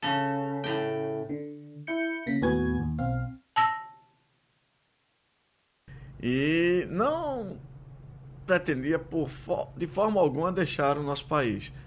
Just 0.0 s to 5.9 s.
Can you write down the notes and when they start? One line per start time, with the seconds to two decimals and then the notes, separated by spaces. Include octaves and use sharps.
0.02 C#3 A4
0.64 A2 G5
1.29 D3
1.87 E4 G6 C#7
2.26 C#3 A#3 A#6 B6
2.41 D#2 A2 B3 F#4 G#5 G#6
2.79 D#2
2.98 B1 C4 F5
3.56 A5 E6 A#6